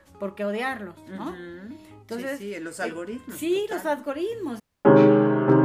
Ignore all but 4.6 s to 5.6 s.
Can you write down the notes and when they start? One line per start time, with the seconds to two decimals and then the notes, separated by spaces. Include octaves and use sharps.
4.85 C3 D#3 G#3 C#4
5.48 C3 D#3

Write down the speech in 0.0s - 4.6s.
por qué odiarlos, ¿no? Entonces, sí, sí, los eh, algoritmos. sí, los algoritmos.